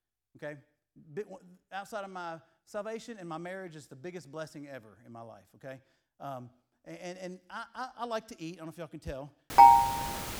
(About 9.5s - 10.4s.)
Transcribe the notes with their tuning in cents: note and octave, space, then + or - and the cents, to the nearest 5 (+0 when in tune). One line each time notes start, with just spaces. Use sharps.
G5 +35 A#5 +0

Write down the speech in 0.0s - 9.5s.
Okay? outside of my salvation and my marriage is the biggest blessing ever in my life, okay? Um, and and I, I, I, like to eat, I don't know if y'all can tell,